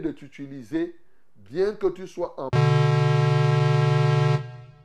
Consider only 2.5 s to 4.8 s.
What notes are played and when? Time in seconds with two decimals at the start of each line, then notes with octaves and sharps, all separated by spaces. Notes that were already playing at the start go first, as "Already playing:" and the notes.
2.53 B2 D3